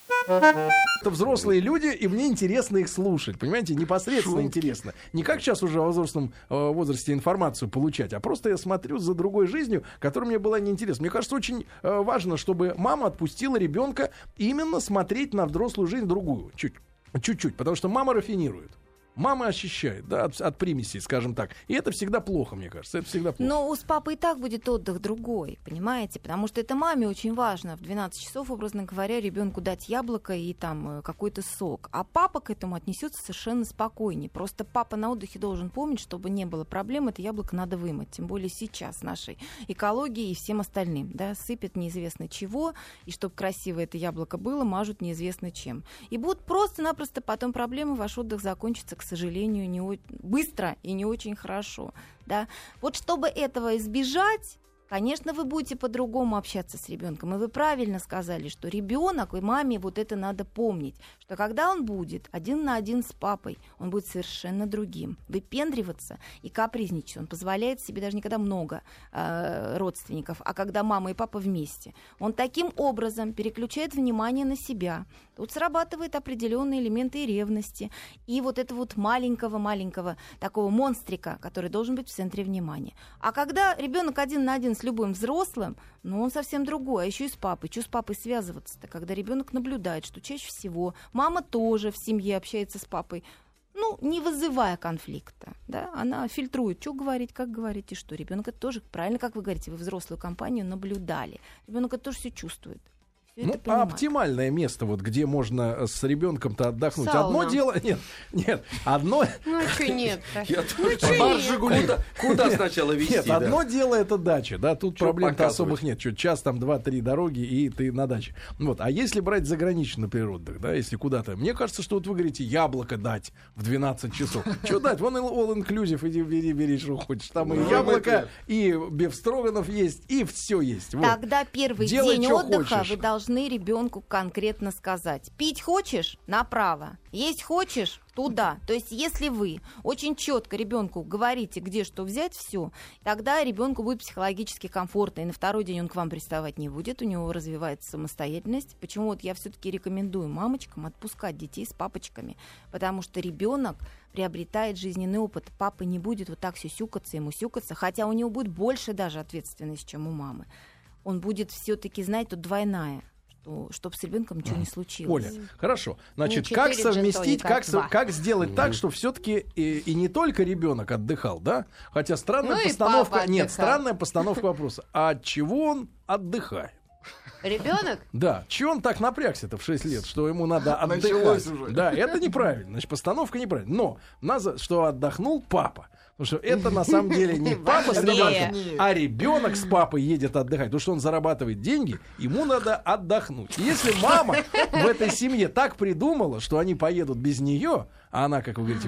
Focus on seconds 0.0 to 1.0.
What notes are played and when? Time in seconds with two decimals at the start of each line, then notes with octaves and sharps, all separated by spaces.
0.10 B4
0.28 F#3
0.42 D#4
0.55 D#3
0.69 G5
0.87 F6